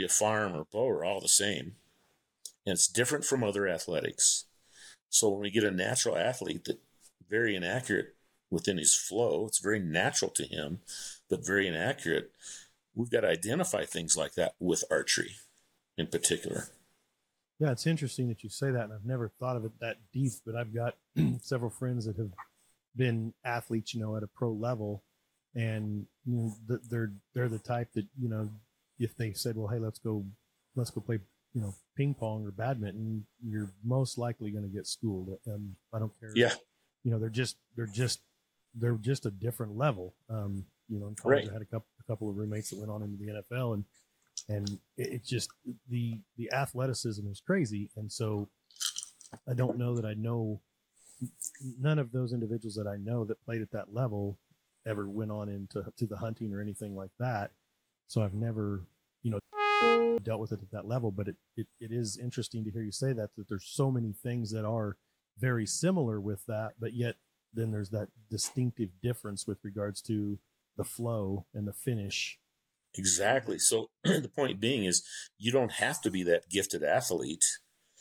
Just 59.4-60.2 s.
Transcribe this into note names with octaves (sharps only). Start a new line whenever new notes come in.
G#4
A#3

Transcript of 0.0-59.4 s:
a firearm or bow, are all the same. And it's different from other athletics. So when we get a natural athlete that very inaccurate within his flow, it's very natural to him, but very inaccurate. We've got to identify things like that with archery in particular. Yeah, it's interesting that you say that, and I've never thought of it that deep. But I've got several friends that have been athletes, you know, at a pro level, and you know, they're they're the type that you know, if they said, "Well, hey, let's go, let's go play you know ping pong or badminton, you're most likely going to get schooled. And I don't care. Yeah. You know, they're just they're just they're just a different level. Um, you know, in college right. I had a couple a couple of roommates that went on into the NFL and and it's just the the athleticism is crazy. And so I don't know that I know none of those individuals that I know that played at that level ever went on into to the hunting or anything like that. So I've never you know